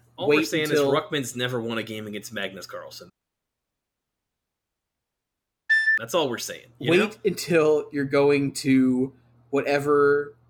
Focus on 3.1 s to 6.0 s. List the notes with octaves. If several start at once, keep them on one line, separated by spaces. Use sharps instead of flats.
A6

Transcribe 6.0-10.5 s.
That's all we're saying. you wait know? until you're going to whatever